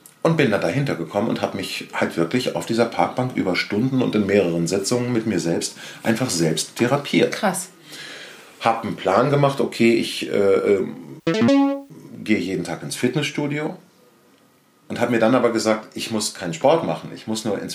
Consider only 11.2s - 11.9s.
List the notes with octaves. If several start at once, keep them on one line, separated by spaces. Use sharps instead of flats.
E3
A3
A#2
C#4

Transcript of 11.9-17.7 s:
gehe jeden Tag ins Fitnessstudio und habe mir dann aber gesagt, ich muss keinen Sport machen, ich muss nur ins